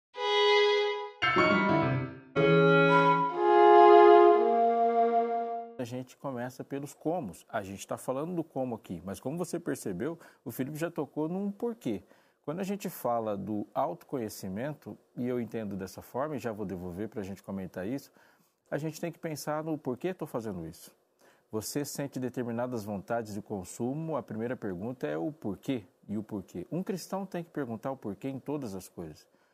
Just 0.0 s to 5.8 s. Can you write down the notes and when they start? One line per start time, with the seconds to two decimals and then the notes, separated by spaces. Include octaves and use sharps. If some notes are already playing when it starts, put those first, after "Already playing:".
0.16 G#4 B4
1.22 E6 G6 A6 C7 C#7 F7
1.36 F#3 D#4 C#6 F6 C#7
1.50 G3
1.69 D3 E4
1.82 C3
2.36 E3 C#4 G#4
2.90 B5
3.35 F4 G#4
4.36 A#3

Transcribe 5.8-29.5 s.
a gente começa pelos comos. A gente está falando do como aqui, mas como você percebeu, o Felipe já tocou num porquê. Quando a gente fala do autoconhecimento, e eu entendo dessa forma, e já vou devolver para a gente comentar isso, a gente tem que pensar no porquê estou fazendo isso. Você sente determinadas vontades de consumo, a primeira pergunta é o porquê e o porquê. Um cristão tem que perguntar o porquê em todas as coisas.